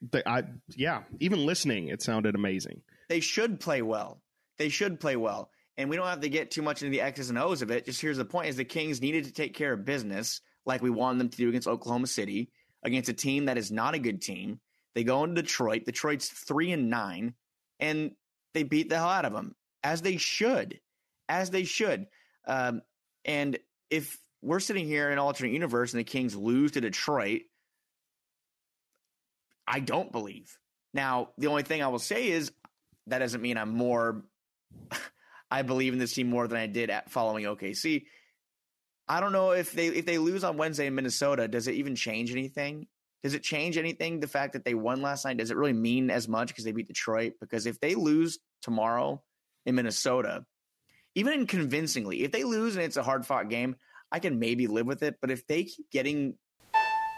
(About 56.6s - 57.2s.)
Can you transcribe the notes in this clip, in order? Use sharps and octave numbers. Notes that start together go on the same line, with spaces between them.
A5